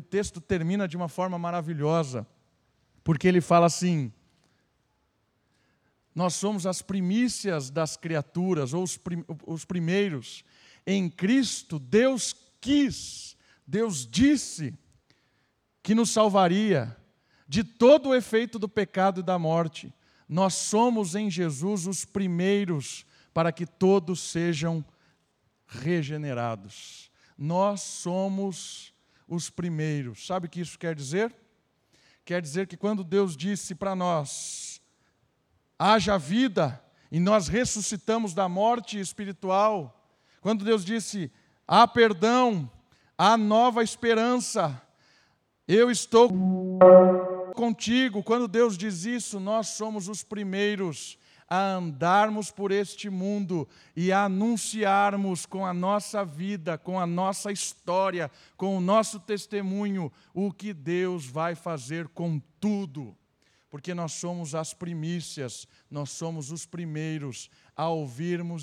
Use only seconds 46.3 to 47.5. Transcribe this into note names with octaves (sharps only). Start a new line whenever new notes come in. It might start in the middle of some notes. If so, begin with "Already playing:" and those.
Already playing: F#3
F#3